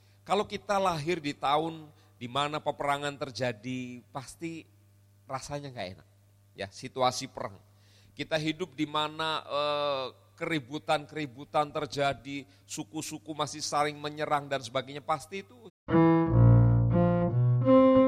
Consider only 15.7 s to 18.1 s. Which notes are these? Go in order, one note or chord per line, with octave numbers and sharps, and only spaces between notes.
E3
A#1
F3
B2
C4